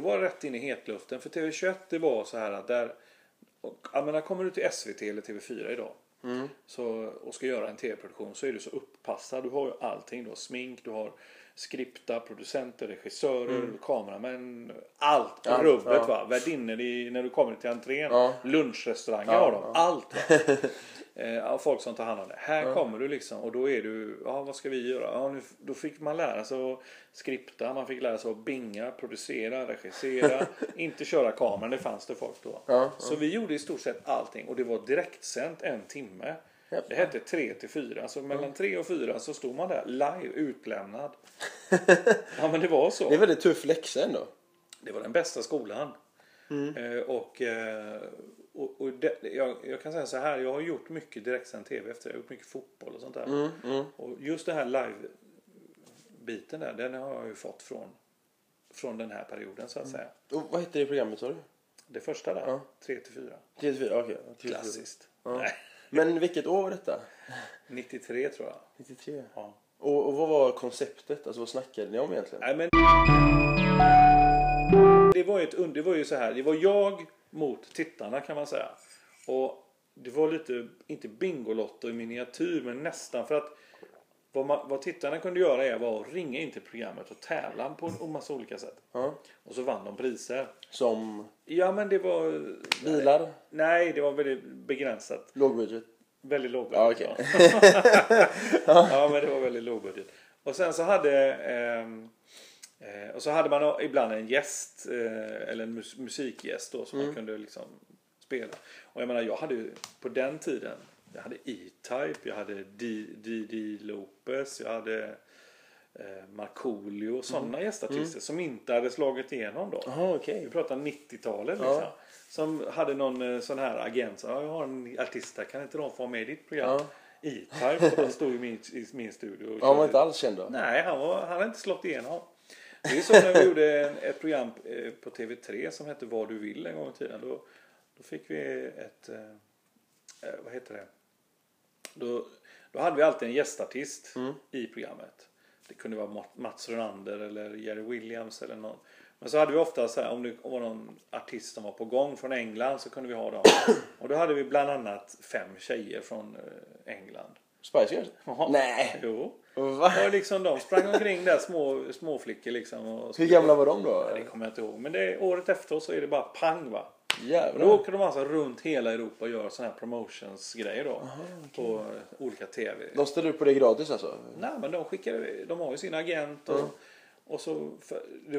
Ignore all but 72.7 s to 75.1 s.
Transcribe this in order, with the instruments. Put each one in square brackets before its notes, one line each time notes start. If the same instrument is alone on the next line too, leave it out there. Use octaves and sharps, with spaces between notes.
[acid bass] F#1 [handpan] E4 [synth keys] B5 D6
[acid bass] F#1 [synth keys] D3 D#7
[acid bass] F#3
[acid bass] D1 [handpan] F#5
[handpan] F3 G4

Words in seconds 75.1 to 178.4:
det var ju ett und- det var ju så här. Det var jag mot tittarna kan man säga. Och det var lite, inte Bingolotto i miniatyr men nästan för att vad, man, vad tittarna kunde göra är var att ringa in till programmet och tävla på en massa olika sätt. Ja. Och så vann de priser. Som Ja men det var... bilar? Nej, det var väldigt begränsat. Lågbudget? Väldigt låg Ja, okej. ja. ja, men det var väldigt låg budget. Och sen så hade ehm, eh, och så hade man ibland en gäst eh, eller en mus- musikgäst då som man kunde liksom spela. Och jag menar, jag hade ju på den tiden jag hade E-Type, jag hade D.D. Lopez, jag hade eh, Markoolio och sådana gästartister som inte hade slagit igenom då. Jaha, okej. Vi pratar 90-talet Ja. liksom. Som hade någon eh, sån här agent. Ja, jag har en artist där, kan inte de få vara med i ditt program? Ja. E-Type, han stod i min, i min studio. och Ja, han var inte alls känd då? Nej, han, var, han hade inte slått igenom. Det är så när vi gjorde ett program eh, på TV3 som hette Vad du vill en gång i tiden. Då, då fick vi ett, eh, eh, vad heter det? Då, då hade vi alltid en gästartist Mm. i programmet. Det kunde vara Mat- Mats Ronander eller Jerry Williams eller någon. Men så hade vi ofta så här, om det var någon artist som var på gång från England så kunde vi ha dem. Och då hade vi bland annat fem tjejer från eh, England. Spice Girls? Nej! Jo. Va? Ja, liksom de sprang omkring där små, små flickor liksom. Och Hur gamla var de då? Det kommer jag inte ihåg. Men det, året efter så är det bara pang va. Och då Jävlar. åker de alltså runt hela Europa och gör sådana här promotions-grejer då. På eh, olika TV. De ställer upp på det gratis alltså? Nej men de skickar, de har ju sin agent och, och så. För, det